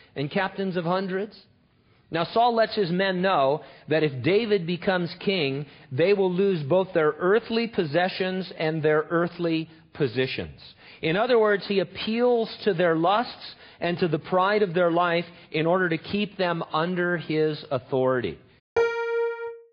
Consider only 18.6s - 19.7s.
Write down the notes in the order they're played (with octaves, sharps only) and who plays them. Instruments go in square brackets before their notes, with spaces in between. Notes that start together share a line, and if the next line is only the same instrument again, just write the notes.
[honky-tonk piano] A#4